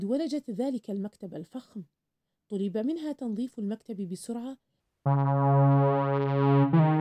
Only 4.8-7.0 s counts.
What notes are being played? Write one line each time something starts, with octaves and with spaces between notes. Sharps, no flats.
C#3
E3
D#3